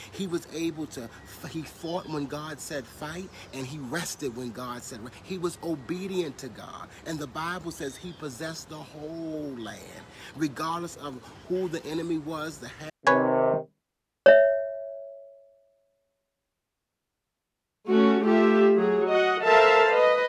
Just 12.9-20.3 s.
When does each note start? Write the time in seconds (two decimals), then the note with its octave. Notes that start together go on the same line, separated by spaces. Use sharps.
13.07 C3 D#3 B4 C#5 G#5
14.26 C#5 E5
17.88 A3 C#4 F#4
18.23 A3 F4 G4 E5
18.76 F#3 G#4
19.08 F#4 D#5 F#5
19.44 A4 A#4 C5 E5 F5 A5
19.91 B4 D#5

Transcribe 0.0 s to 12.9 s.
He was able to, he fought when God said fight and he rested when God said He was obedient to God. And the Bible says he possessed the whole land, regardless of who the enemy was, the,